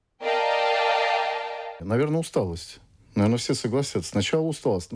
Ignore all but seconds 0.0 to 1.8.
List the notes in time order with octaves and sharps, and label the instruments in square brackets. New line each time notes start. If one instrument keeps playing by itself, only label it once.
[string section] A#4 D5 D#5 F5 G5 A5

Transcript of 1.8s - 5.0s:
Наверное, усталость. Наверное, все согласятся. Сначала усталость.